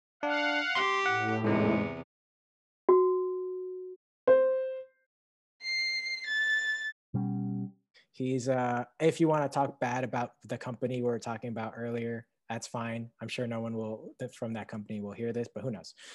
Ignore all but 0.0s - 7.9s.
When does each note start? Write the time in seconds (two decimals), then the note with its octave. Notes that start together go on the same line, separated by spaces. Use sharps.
0.23 D4 F5 F#5
0.75 G4 C6
1.06 A2 F#5
1.44 E2 G#2 C3 G#3
2.89 F#4
4.27 C5
5.62 C7
6.26 A6
7.14 B2 G3 C#4